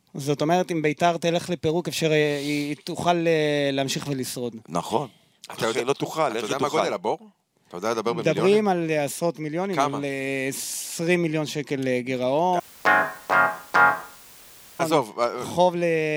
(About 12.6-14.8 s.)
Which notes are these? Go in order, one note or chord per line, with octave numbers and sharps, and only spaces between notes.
F#2 D#3 G#3 C4
F#2 C#3 F3 A#3
F#2 C#3 F3 A#3